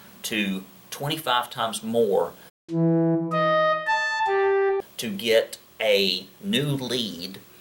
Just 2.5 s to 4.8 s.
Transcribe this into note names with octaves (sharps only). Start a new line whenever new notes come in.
E3
D#5
A5
G4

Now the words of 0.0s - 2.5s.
to 25 times more